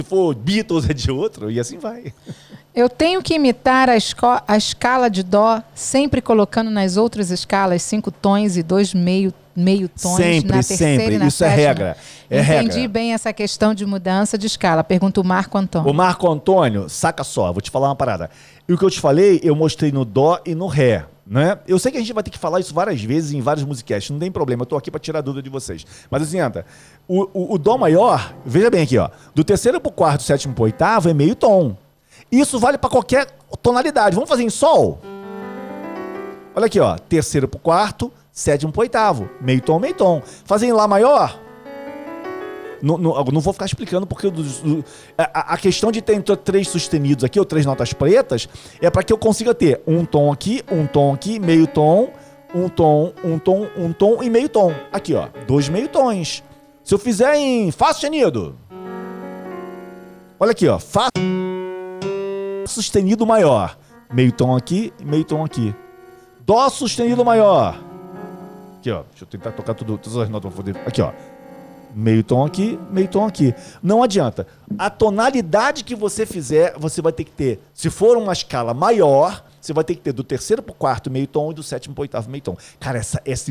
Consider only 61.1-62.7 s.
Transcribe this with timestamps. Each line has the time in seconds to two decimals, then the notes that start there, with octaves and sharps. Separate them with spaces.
61.15 F#3
62.02 G3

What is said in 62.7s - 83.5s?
sustenido maior, meio tom aqui, meio tom aqui. Dó sustenido maior. Aqui, ó, deixa eu tentar tocar tudo, todas as notas pra poder. Aqui, ó. Meio tom aqui, meio tom aqui. Não adianta. A tonalidade que você fizer, você vai ter que ter. Se for uma escala maior, você vai ter que ter do terceiro pro quarto meio tom e do sétimo pro oitavo meio tom. Cara, essa, esse